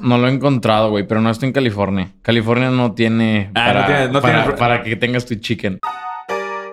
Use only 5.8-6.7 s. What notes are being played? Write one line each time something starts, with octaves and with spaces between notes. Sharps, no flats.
F#5 A5 A#5 D#6
G3 A#4 D5 G#5 A6 D7